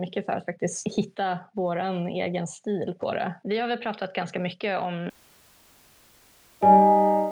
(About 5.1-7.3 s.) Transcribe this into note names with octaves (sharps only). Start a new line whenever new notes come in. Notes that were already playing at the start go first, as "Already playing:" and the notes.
G3 D#4 G#5